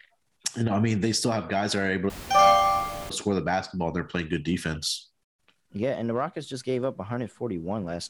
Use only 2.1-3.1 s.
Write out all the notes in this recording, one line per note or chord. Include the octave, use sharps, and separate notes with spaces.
D5 F5 G5 C6 C#6